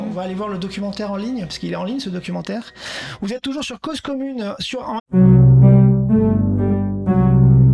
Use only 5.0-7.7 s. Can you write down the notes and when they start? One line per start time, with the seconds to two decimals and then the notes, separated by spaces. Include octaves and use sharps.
5.12 C2 C3 F#3
5.61 G3
6.09 G1 G2 A3
6.58 G3
7.06 C2 C3 F#3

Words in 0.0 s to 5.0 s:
va aller voir le documentaire en ligne, parce qu'il est en ligne ce documentaire. Vous êtes toujours sur Cause Commune, sur, en